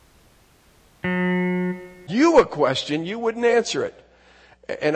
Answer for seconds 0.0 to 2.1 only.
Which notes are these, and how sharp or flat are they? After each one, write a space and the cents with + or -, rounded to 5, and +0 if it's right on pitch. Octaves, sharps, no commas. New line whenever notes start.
F#3 -40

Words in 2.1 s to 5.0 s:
you a question, you wouldn't answer it. In